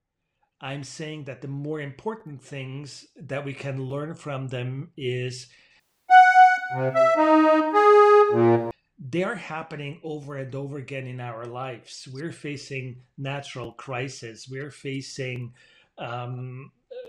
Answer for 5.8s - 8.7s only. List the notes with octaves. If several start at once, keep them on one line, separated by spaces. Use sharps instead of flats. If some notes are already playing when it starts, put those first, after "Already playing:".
F#5
C3
E5
D#4
G#4
A#2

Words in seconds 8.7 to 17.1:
they're happening over and over again in our lives. We're facing natural crisis. We're facing um,